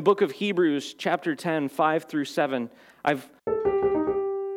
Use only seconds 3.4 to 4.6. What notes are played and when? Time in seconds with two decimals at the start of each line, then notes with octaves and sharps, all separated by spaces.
3.47 A4
3.65 G4
3.82 G4
3.94 D#4
4.07 G4